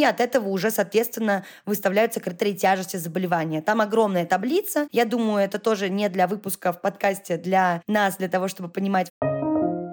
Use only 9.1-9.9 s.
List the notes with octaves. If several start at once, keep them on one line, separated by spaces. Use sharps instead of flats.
C#3 D#5
D#4 D#5
D#5
F3 F5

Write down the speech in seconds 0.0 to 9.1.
от этого уже, соответственно, выставляются критерии тяжести заболевания. Там огромная таблица. Я думаю, это тоже не для выпуска в подкасте для нас, для того, чтобы понимать